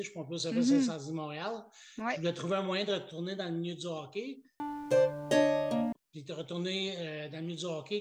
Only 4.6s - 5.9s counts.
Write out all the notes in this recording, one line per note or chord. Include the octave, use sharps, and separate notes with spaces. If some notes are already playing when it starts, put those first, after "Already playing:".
Already playing: D4
D3 C5 D5
D4 C#5 D#5
A#3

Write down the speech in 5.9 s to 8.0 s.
Puis de retourner euh, dans le milieu du hockey